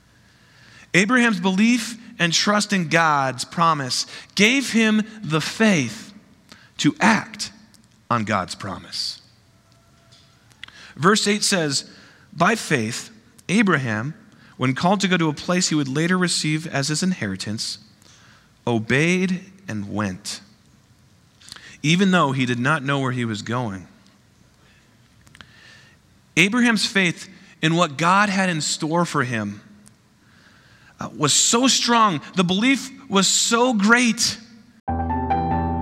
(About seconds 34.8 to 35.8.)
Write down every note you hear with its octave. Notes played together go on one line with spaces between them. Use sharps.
E2 G5
G5
C3 A5
E3 G5
E2 A5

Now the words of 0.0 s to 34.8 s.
Abraham's belief and trust in God's promise gave him the faith to act on God's promise. Verse 8 says, By faith, Abraham, when called to go to a place he would later receive as his inheritance, obeyed and went, even though he did not know where he was going. Abraham's faith in what God had in store for him uh, was so strong, the belief was so great